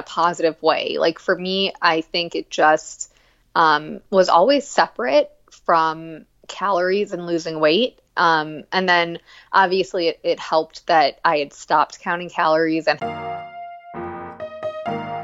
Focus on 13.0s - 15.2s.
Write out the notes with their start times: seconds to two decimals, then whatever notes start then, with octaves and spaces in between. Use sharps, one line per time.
13.01 F#2 D#3 A#3 F5
13.94 F#1 F2 F3
14.40 D#5
14.63 D#5
14.86 A#1 G#2 D#3 A#3 F5